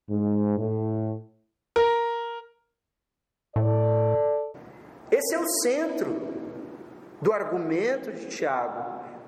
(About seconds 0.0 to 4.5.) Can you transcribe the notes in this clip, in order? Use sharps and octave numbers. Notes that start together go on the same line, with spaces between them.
G#2
A2
A#4
A2 A4 D5